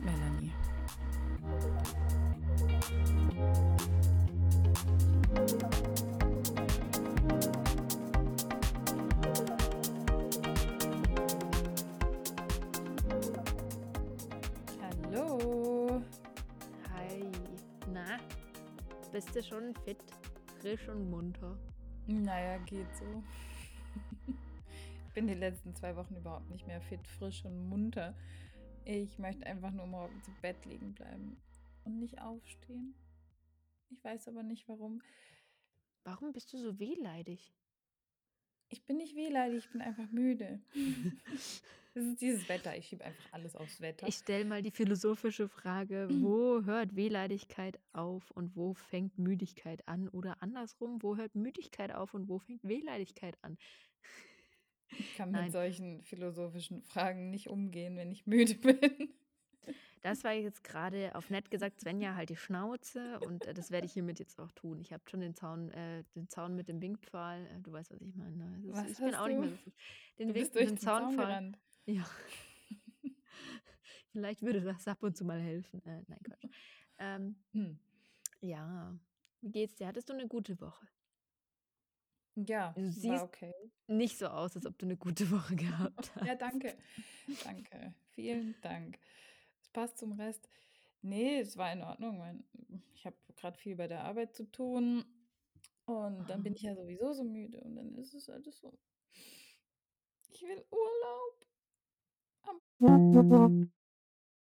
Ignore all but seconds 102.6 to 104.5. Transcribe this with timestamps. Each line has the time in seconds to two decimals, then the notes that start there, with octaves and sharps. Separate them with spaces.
102.81 B3
102.88 F3 C#4
103.13 B3
103.29 B3
103.37 A#3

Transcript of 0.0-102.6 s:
Melanie. Hallo. Hi. Na, bist du schon fit, frisch und munter? Naja, geht so. Ich bin die letzten zwei Wochen überhaupt nicht mehr fit, frisch und munter. Ich möchte einfach nur morgen zu Bett liegen bleiben und nicht aufstehen. Ich weiß aber nicht warum. Warum bist du so wehleidig? Ich bin nicht wehleidig, ich bin einfach müde. Es ist dieses Wetter. Ich schiebe einfach alles aufs Wetter. Ich stelle mal die philosophische Frage, wo hört Wehleidigkeit auf und wo fängt Müdigkeit an? Oder andersrum, wo hört Müdigkeit auf und wo fängt Wehleidigkeit an? Ich kann Nein. mit solchen philosophischen Fragen nicht umgehen, wenn ich müde bin. Das war jetzt gerade auf nett gesagt, Svenja, halt die Schnauze und äh, das werde ich hiermit jetzt auch tun. Ich habe schon den Zaun, äh, den Zaun mit dem Winkpfahl, äh, du weißt, was ich meine. ne? Das Was ist, ich bin auch nicht mehr so. Den Du bist winkenden durch den Zaun Zaunpfahl. gerannt. Ja. Vielleicht würde das ab und zu mal helfen. Äh, nein, Quatsch. Ähm, Hm. ja, wie geht's dir? Hattest du eine gute Woche? Ja, Du siehst okay. nicht so aus, als ob du eine gute Woche gehabt hast. Ja, danke. Danke. Vielen Dank. Passt zum Rest. Nee, es war in Ordnung. Mein, ich habe gerade viel bei der Arbeit zu tun. Und dann bin Ah. ich ja sowieso so müde. Und dann ist es alles so. Ich will Urlaub. Am